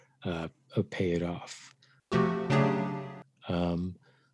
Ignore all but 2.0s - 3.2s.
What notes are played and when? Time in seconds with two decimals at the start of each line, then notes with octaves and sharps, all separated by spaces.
2.12 C3 F3 A3 F#4 G4
2.50 C#3 F#3 A3 D4 G4 G#4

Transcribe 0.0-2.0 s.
uh, uh, pay it off.